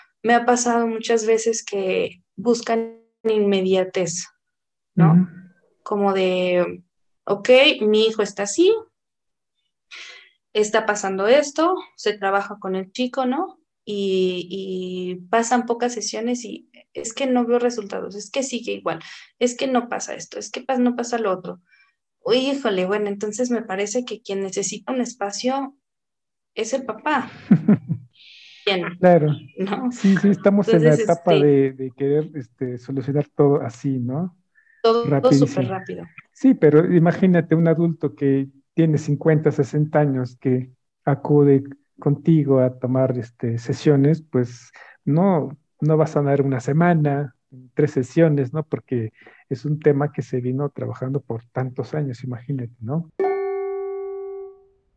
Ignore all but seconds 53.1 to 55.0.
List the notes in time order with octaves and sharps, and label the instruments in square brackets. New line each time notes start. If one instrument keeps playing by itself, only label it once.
[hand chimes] G4 F#5